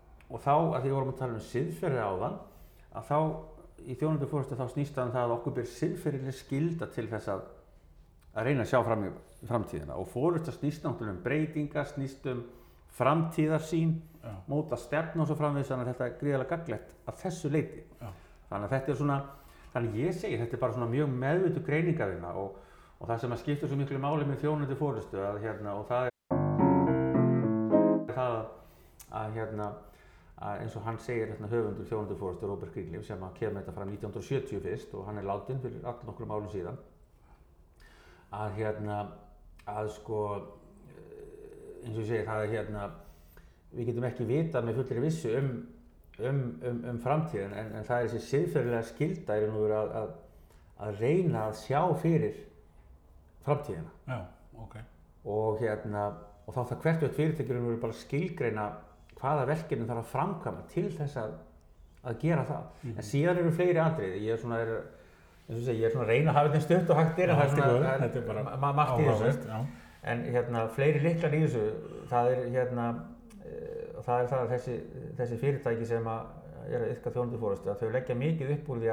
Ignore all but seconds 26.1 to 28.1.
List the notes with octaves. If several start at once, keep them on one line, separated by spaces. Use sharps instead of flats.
G1
F2 C#3 F#3
C2
C3 F3 A3
A2
E3 G#3 C4 D#4